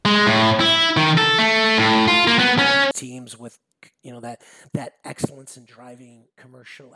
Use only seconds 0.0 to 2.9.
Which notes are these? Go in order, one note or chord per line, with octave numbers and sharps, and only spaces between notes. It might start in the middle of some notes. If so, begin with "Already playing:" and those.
G#3
A2
E4
D#3
A4
A3
A2
F4
A#3
B3
C#4